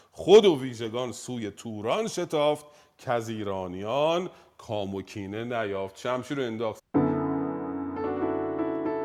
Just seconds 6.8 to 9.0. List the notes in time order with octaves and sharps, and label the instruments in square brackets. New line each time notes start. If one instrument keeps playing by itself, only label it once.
[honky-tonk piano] F#2 D3 B3 [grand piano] E4 A4
[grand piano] A4
D4 F#4
F#4
E4 A4
E4 A4
E4 A4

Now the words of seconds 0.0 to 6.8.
خود و ویژگان سوی توران شتافت کز ایرانیان کام و کینه نیافت. شمشیر رو انداخت.